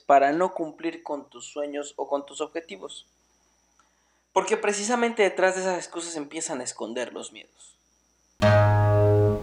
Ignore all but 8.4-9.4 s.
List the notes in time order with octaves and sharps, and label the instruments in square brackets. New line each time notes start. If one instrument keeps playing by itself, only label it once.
[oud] G#2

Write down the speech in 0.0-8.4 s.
para no cumplir con tus sueños o con tus objetivos. Porque precisamente detrás de esas excusas empiezan a esconder los miedos.